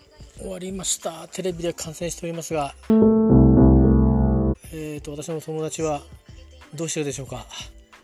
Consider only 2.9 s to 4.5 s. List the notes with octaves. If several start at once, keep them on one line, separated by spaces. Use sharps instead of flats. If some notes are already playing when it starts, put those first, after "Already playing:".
Already playing: A3
A3
C2
C2
A3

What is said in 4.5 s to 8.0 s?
えーと、私の友達はどうしてるでしょうか？